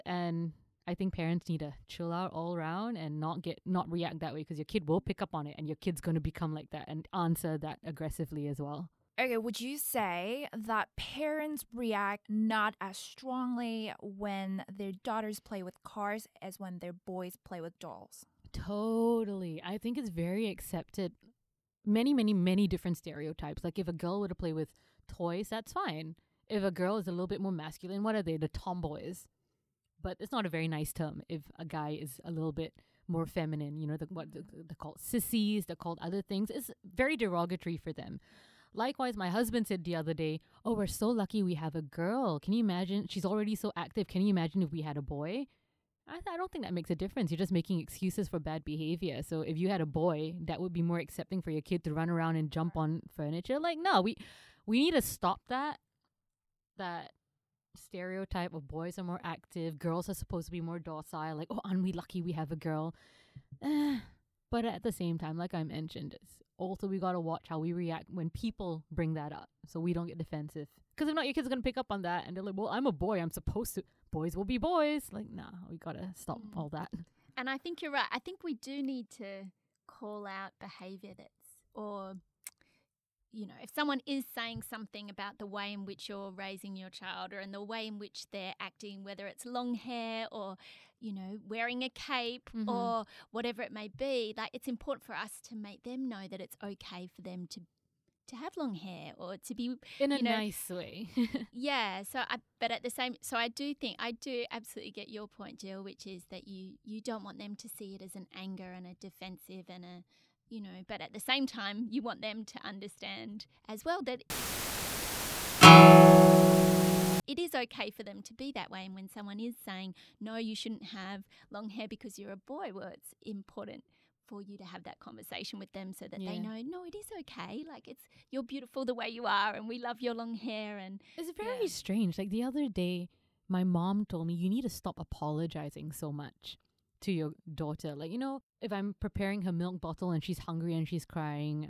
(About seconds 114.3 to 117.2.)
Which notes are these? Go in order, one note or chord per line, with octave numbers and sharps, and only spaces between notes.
E3 F#3 A4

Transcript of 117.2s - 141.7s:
it is okay for them to be that way. And when someone is saying, no, you shouldn't have long hair because you're a boy, well, it's important for you to have that conversation with them so that yeah. they know, no, it is okay. Like it's, you're beautiful the way you are and we love your long hair. And it's very yeah. strange. Like the other day, my mom told me, you need to stop apologizing so much to your daughter. Like, you know, if I'm preparing her milk bottle and she's hungry and she's crying,